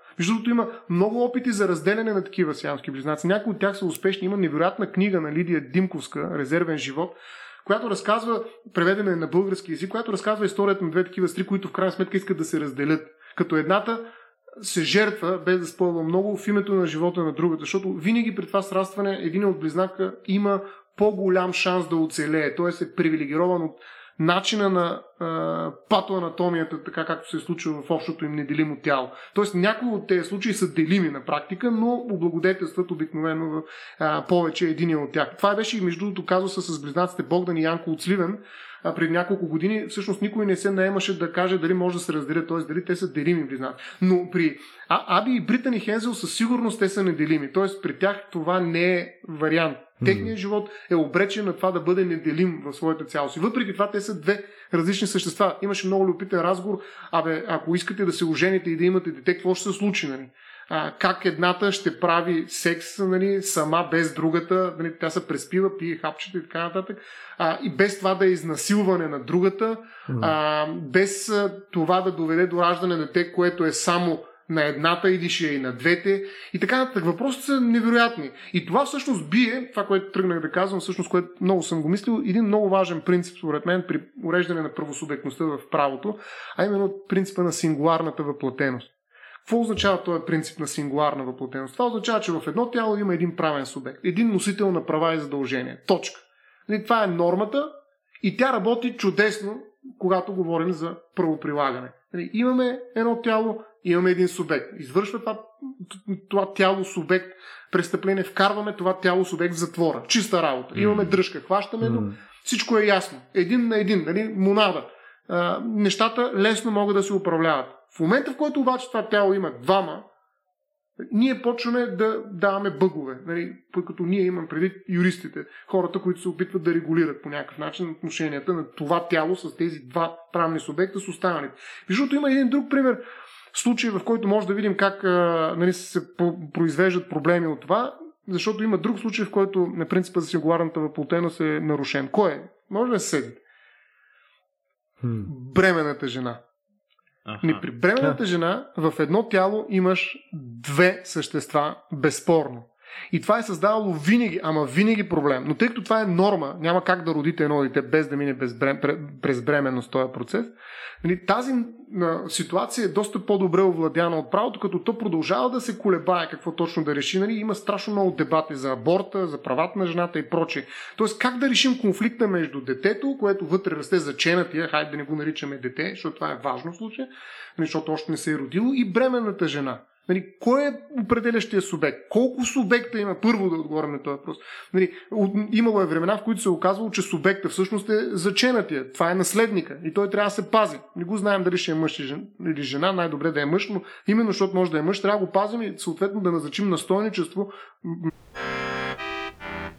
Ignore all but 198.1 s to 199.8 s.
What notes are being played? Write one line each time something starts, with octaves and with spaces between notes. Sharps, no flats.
C3 G3 A#3 C4 G#6
E4 G4 D#5
E2 G3 D4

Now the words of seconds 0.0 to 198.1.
Между другото има много опити за разделяне на такива сиамски близнаци. Някои от тях са успешни. Има невероятна книга на Лидия Димковска, Резервен живот, която разказва, преведена на български язик, която разказва историята на две такива стри, които в крайна сметка искат да се разделят. Като едната се жертва, без да спойва много, в името на живота на другата, защото винаги при това срастване един от близнака има по-голям шанс да оцелее, т.е. е привилегирован от начина на а, патоанатомията, така както се е случва в общото им неделимо тяло. Тоест някои от тези случаи са делими на практика, но облагодетелстват обикновено а, повече един от тях. Това беше и между другото казуса с близнаците Богдан и Янко от Сливен, а, преди няколко години, всъщност никой не се наемаше да каже дали може да се разделят, т.е. дали те са делими близнаци. Но при а, Аби и Британ и Хензел със сигурност те са неделими. Т.е. при тях това не е вариант. Техният живот е обречен на това да бъде неделим в своята цялост. И въпреки това те са две различни същества. Имаше много любопитен разговор. Абе, ако искате да се ожените и да имате дете, какво ще се случи? Нали? А, как едната ще прави секс нали, сама без другата, нали, тя се преспива, пие хапчета и така нататък, а, и без това да е изнасилване на другата, а, без а, това да доведе до раждане на дете, което е само на едната или ще е и на двете. И така нататък. Въпросите са невероятни. И това всъщност бие, това, което тръгнах да казвам, всъщност, което много съм го мислил, един много важен принцип, според мен, при уреждане на правосубектността в правото, а именно принципа на сингуларната въплатеност Какво означава този принцип на сингуларна въплотеност? Това означава, че в едно тяло има един правен субект, един носител на права и задължения. Точка. Нали, това е нормата и тя работи чудесно, когато говорим за правоприлагане. Нали, имаме едно тяло, имаме един субект. Извършва това, това тяло субект престъпление, вкарваме това тяло субект в затвора. Чиста работа. Имаме дръжка, хващаме го, всичко е ясно. Един на един, нали, монада. А, нещата лесно могат да се управляват. В момента, в който обаче това тяло има двама, ние почваме да даваме бъгове, нали, като ние имам преди юристите, хората, които се опитват да регулират по някакъв начин отношенията на това тяло с тези два правни субекта с останалите. Защото има един друг пример, случай, в който може да видим как нали, се произвеждат проблеми от това, защото има друг случай, в който на принципа за сингуларната въплотеност е нарушен. Кой е? Може да се седи. Бременната жена. Ага. При бременната жена в едно тяло имаш две същества, безспорно. И това е създавало винаги, ама винаги проблем. Но тъй като това е норма, няма как да родите едно дете без да мине без брем, през бременност този процес, нали, тази ситуация е доста по-добре овладяна от правото, като то продължава да се колебае какво точно да реши. Нали, има страшно много дебати за аборта, за правата на жената и прочее. Тоест как да решим конфликта между детето, което вътре расте заченатия, хайде да не го наричаме дете, защото това е важно в случая, нали, защото още не се е родило, и бременната жена. Нали, кой е определящия субект? Колко субекта има? Първо да отговорим на този въпрос. Нали, имало е времена, в които се е оказвало, че субекта всъщност е заченатия. Това е наследника и той трябва да се пази. Не го знаем дали ще е мъж или жена, най-добре да е мъж, но именно защото може да е мъж, трябва да го пазим и съответно да назначим настойничество.